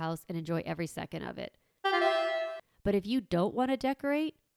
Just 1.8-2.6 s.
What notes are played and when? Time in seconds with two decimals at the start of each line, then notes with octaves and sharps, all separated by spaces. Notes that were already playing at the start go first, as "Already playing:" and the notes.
1.85 G4
1.93 F4
2.01 E5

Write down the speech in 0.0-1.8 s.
house and enjoy every second of it.